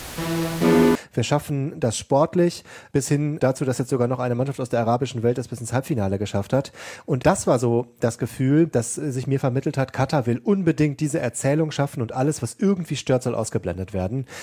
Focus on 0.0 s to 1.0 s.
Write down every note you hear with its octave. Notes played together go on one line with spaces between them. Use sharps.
E3
E2 F3 B3 D4